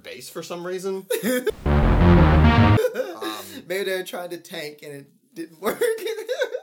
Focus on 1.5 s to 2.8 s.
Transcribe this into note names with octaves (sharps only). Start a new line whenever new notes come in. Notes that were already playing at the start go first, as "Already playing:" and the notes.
D2
F1
F2
D#2
A#3
G#2